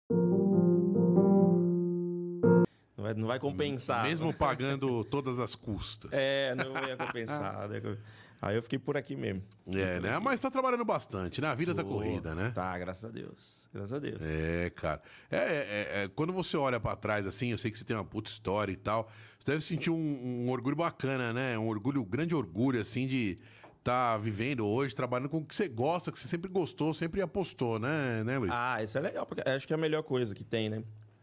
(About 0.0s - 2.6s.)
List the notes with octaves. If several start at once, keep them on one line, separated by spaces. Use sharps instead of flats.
F3 A#3
G3
F3
G3
F3 A#3
G3
F3
F3 A#3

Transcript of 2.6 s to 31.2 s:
Não vai, não vai compensar. Mesmo pagando todas as custas. É, não ia compensar. né? Aí eu fiquei por aqui mesmo. É, né? Mas tá trabalhando bastante, né? A vida tá corrida, né? Tá, graças a Deus. Graças a Deus. É, cara. É, é, é, quando você olha pra trás, assim, eu sei que você tem uma puta história e tal. Você deve sentir um, um orgulho bacana, né? Um orgulho, um grande orgulho, assim, de tá vivendo hoje, trabalhando com o que você gosta, que você sempre gostou, sempre apostou, né, né, Luiz? Ah, isso é legal, porque acho que é a melhor coisa que tem, né?